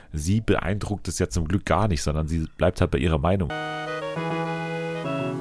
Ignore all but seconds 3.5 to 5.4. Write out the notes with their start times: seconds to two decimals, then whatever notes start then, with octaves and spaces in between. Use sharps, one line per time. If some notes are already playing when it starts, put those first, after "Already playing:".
Already playing: D#3 D#5 F#5
3.86 B4 D#5
4.01 A#4 C#5
4.15 E3 G#4 B4
4.30 E3 G#4 B4
4.45 G#4 B4
4.95 D#5
5.04 C#3 C#5 E5
5.19 B2